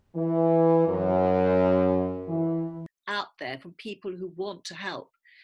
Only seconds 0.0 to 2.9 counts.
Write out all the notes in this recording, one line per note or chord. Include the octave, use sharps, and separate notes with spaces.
E3
F#2
E3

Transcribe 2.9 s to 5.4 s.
out there from people who want to help.